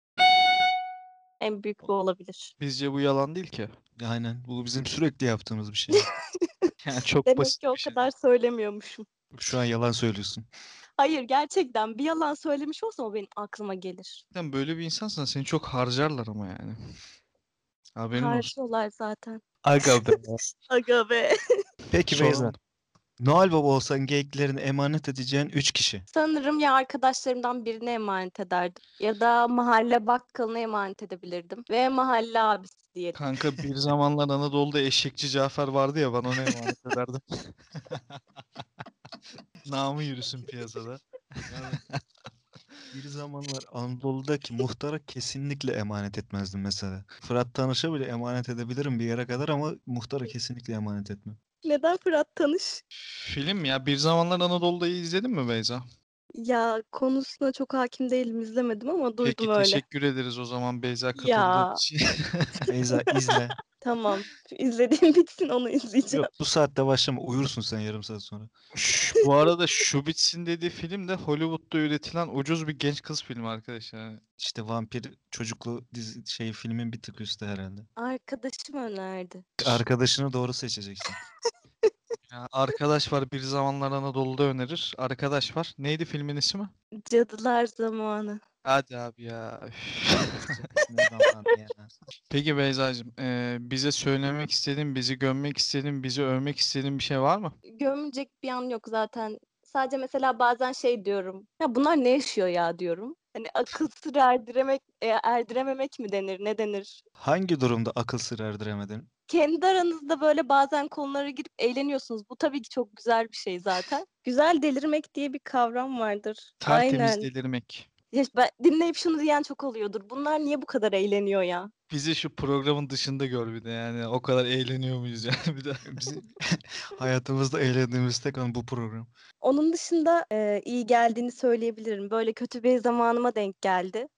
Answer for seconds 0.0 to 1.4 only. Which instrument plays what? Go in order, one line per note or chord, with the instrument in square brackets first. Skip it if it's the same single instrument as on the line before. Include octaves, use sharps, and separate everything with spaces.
[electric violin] F#5